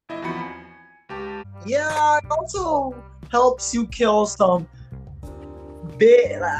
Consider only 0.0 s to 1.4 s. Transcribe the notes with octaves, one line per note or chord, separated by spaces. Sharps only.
G1 E4 D#5
E2 F3 C4 F#4 B5 C#7
G#5
C#2 G4 A5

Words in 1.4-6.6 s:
yeah, it also helps you kill some big